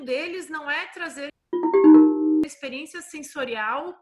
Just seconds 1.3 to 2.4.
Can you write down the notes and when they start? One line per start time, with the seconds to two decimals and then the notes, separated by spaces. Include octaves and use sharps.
1.53 F4
1.63 E4
1.74 G4
1.84 D#4
1.94 A#4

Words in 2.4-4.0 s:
experiência sensorial